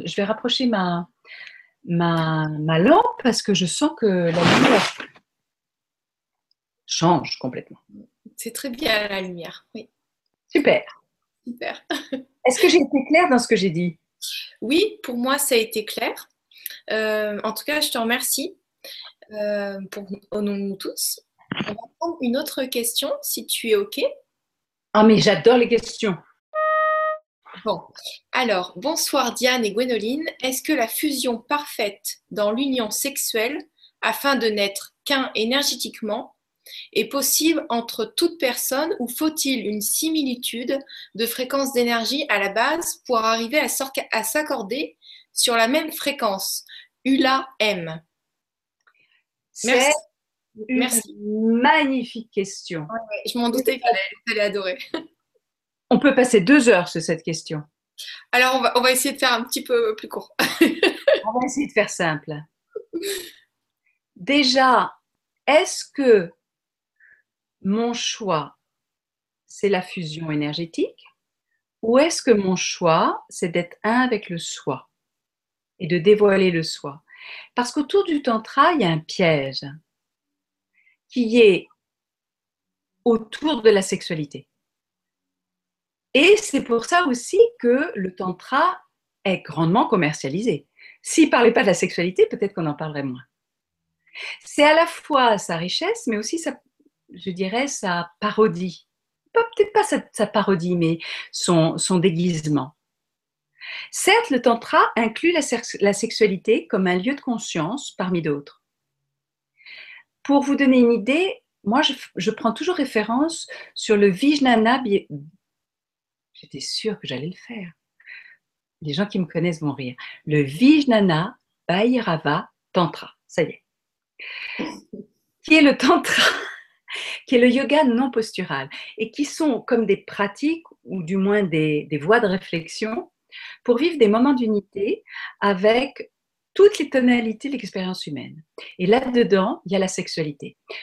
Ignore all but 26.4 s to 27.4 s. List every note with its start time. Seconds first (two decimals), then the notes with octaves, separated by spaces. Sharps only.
26.56 D#5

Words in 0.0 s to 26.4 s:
Je vais rapprocher ma, ma, ma lampe parce que je sens que la lumière change complètement. C'est très bien la lumière, oui. Super. Super. Est-ce que j'ai été claire dans ce que j'ai dit? Oui, pour moi, ça a été clair. Euh, en tout cas, je te remercie euh, pour, au nom de nous tous. On va prendre une autre question, si tu es OK. Ah, mais j'adore les questions.